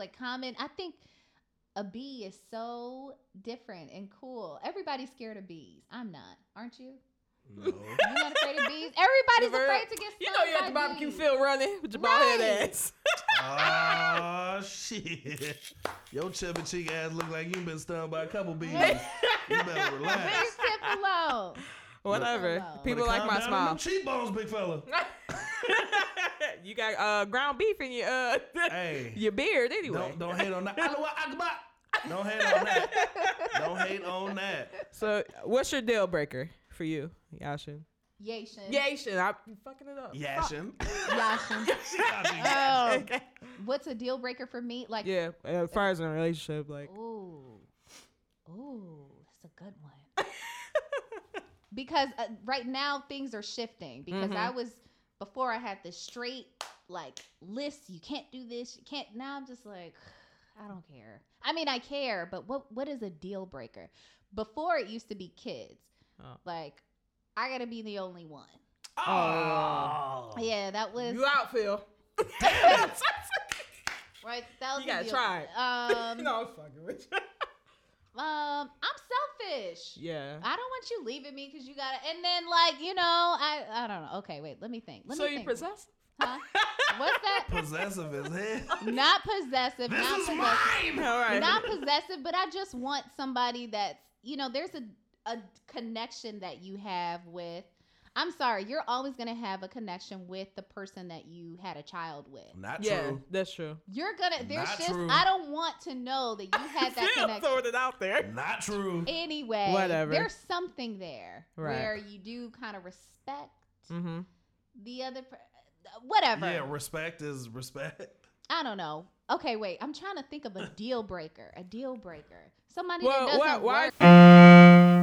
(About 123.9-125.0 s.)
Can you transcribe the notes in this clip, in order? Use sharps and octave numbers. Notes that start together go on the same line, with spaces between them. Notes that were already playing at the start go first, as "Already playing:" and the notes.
F3